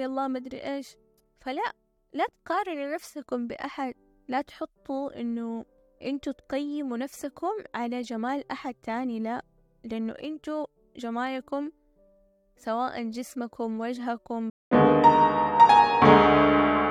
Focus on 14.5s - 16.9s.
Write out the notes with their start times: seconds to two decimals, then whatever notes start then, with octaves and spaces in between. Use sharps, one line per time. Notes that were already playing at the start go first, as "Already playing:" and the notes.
14.71 D#2 D3 G#3 B3
15.04 A#5
15.60 A#5
15.69 G#5
16.02 D2 D3 G#3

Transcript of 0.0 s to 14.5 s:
الله مدري إيش. فلا لا تقارنوا نفسكم بأحد. لا تحطوا إنه أنتوا تقيموا نفسكم على جمال أحد تاني لا لأنه أنتوا جمالكم سواء جسمكم وجهكم